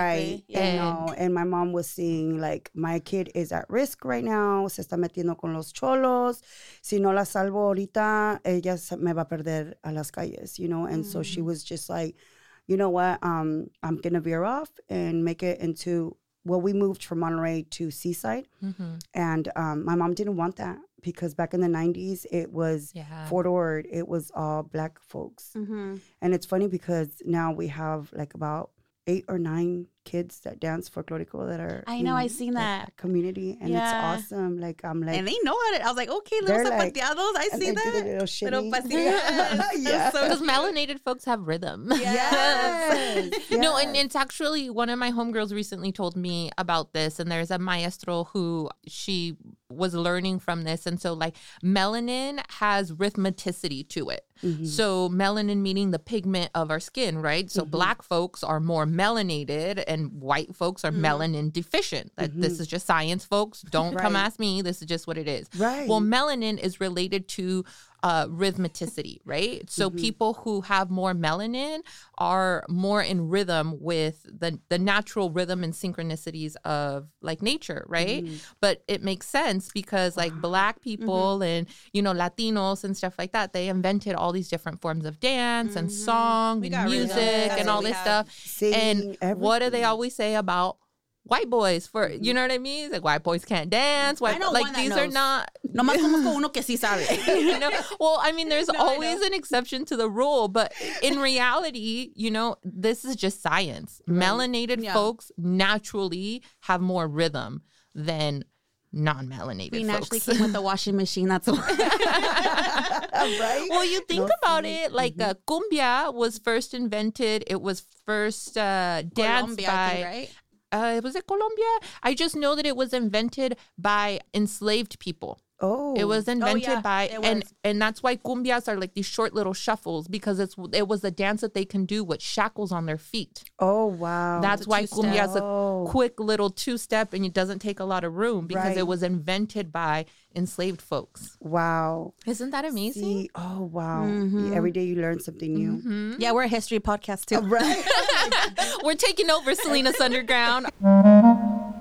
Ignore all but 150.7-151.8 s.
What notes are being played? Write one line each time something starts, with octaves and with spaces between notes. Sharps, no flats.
G3
G#3
A#3